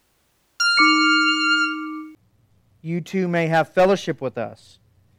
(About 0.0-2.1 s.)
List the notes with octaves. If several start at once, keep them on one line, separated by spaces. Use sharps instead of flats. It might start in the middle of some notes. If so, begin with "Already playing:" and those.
F6
D#4 D6 C#7